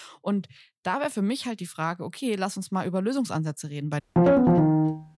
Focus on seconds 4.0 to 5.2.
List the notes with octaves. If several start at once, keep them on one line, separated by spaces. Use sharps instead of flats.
F3
C#4
B3
F3
D#3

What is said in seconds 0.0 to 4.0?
Und da wäre für mich halt die Frage, okay, lass uns mal über Lösungsansätze reden bei